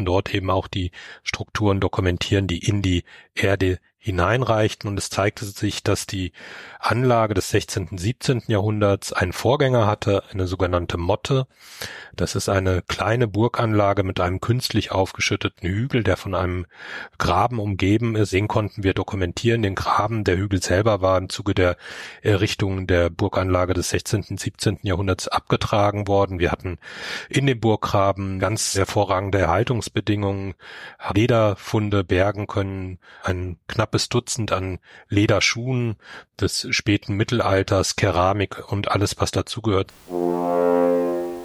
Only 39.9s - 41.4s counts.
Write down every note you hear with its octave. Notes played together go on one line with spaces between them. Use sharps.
F2